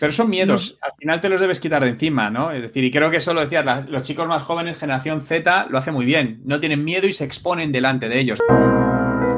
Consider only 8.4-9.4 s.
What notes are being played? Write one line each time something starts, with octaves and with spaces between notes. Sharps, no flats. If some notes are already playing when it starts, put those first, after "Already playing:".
Already playing: A#4
C2 B2 G#3 C4
B4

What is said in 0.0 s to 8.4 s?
Pero son miedos, al final te los debes quitar de encima, ¿no? Es decir, y creo que eso lo decías, los chicos más jóvenes, generación Z, lo hace muy bien. No tienen miedo y se exponen delante de ellos.